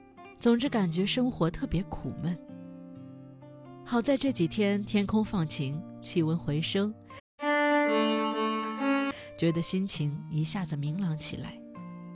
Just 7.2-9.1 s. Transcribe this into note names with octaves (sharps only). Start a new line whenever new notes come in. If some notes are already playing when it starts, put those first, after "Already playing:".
D4
A3
A3
C#4